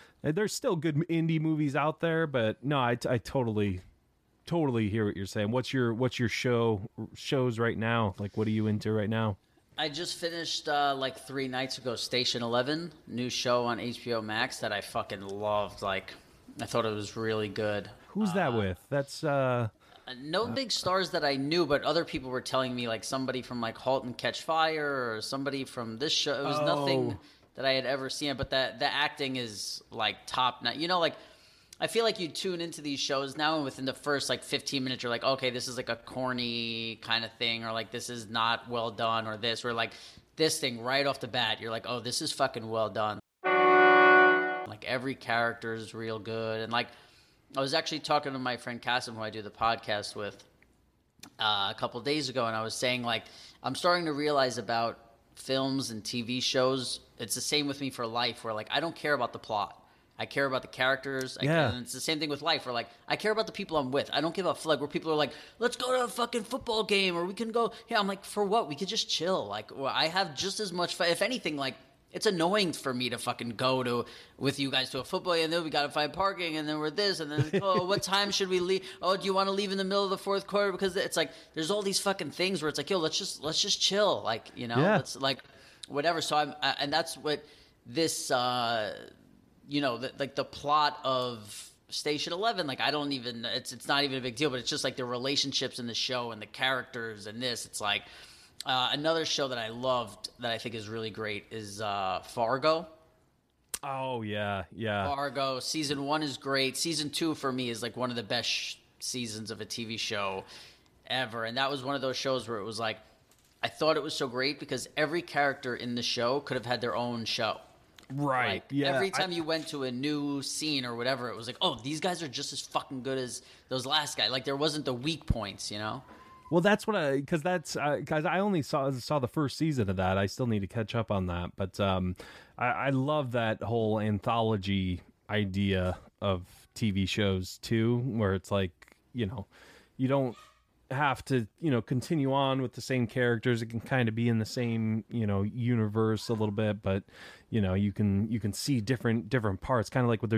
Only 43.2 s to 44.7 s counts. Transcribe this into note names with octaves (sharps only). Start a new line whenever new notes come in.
E3 F#3 D4 F#4